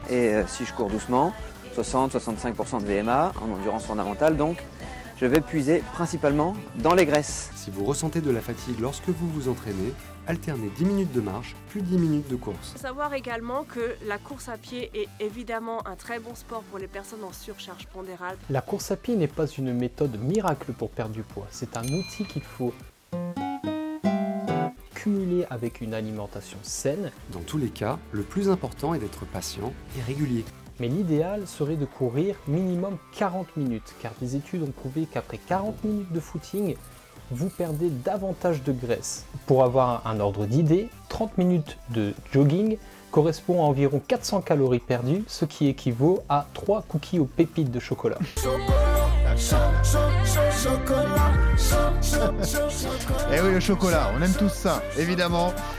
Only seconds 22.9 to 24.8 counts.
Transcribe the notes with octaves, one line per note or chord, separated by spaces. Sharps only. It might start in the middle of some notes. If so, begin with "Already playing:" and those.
F3
C#4 F#5
D#4 D#5
G3 G#3 E5 F5 G5
D3 E3 B3 G4 C#5 F#5